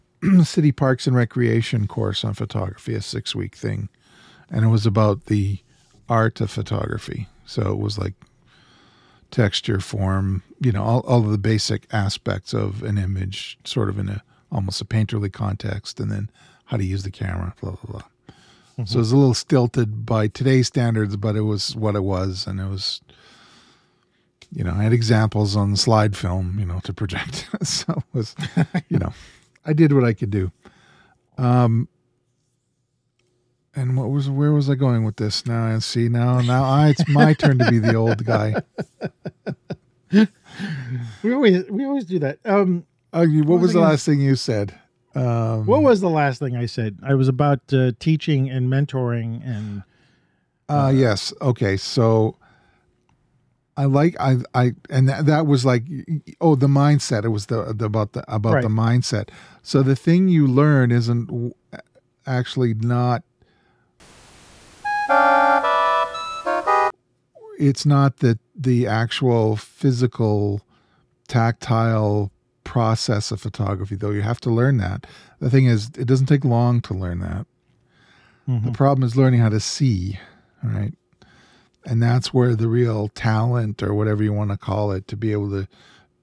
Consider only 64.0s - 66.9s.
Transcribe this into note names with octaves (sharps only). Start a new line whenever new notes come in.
G#5
C#4 D4 F5 G5
B4 D5 E5
E6
D#4 F4 C#5
G4 G#4 B4 D#5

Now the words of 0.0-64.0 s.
city parks and recreation course on photography, a six week thing, and it was about the art of photography. So it was like texture, form, you know, all, all of the basic aspects of an image, sort of in a almost a painterly context, and then how to use the camera, blah blah blah. Mm-hmm. So it was a little stilted by today's standards, but it was what it was, and it was, you know, I had examples on slide film, you know, to project. so it was, you know, I did what I could do. Um, and what was where was I going with this? Now And see now now I, it's my turn to be the old guy. we always we always do that. Um, uh, what, what, was, the last thing you said? Um, what was the last thing I said? I was about uh, teaching and mentoring and. Uh, uh, yes. Okay. So. I like I I and that, that was like oh the mindset it was the, the about the about right. the mindset so the thing you learn isn't actually not